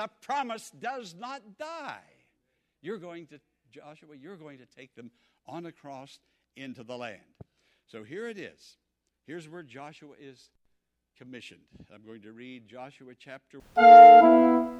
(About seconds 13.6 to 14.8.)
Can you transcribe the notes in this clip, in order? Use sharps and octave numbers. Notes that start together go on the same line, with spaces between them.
A#3 D#4 A4 F5
B3 E4